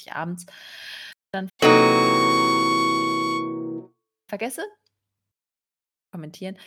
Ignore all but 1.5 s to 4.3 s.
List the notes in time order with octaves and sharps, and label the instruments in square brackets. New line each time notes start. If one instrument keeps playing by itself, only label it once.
[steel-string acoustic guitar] C3 E3 A#3 [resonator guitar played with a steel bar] F#3 D#4 [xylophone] A4 [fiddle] C#6